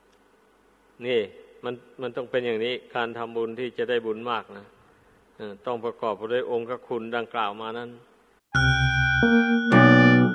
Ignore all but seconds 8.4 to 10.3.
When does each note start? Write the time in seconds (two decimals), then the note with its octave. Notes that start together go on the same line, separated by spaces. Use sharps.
8.55 C#2 C3 G5 F6 F#6
9.23 A#3
9.72 B1 D5